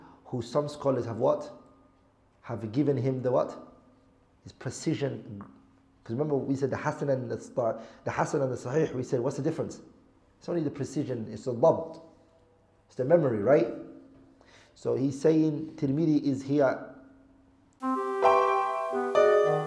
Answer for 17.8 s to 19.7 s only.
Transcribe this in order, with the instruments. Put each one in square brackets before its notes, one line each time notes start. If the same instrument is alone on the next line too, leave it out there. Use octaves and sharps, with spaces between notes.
[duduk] C4 [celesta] C6
[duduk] G4
[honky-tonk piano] B4 E5 G5 [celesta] A#5 C6 C#6
[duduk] B3 [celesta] G4
[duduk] F#4 [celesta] G#4 D#5 D#6 [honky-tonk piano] D5
[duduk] D#3 [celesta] D5 F#5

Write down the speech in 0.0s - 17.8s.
who some scholars have what? Have given him the what? His precision. because remember we said the Hasan and the, the Hasan and the Sahih, we said what's the difference? It's only the precision, it's the dabt. It's the memory, right? So he's saying Tirmidhi is here. Are